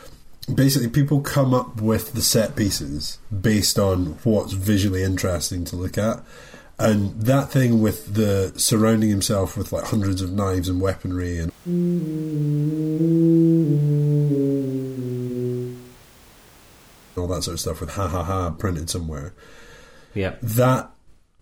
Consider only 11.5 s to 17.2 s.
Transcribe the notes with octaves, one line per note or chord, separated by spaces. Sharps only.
F3
D#3
D3
D#3
E3
D3
C#3
C3
B2
B2